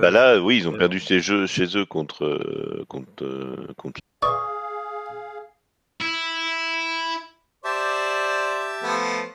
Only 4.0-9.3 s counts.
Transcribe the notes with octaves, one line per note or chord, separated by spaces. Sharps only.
G#4 B4 D5 E5 F5 C#6 D#6
E4
G4 C5 D5 E5 A5
F3 A3 B3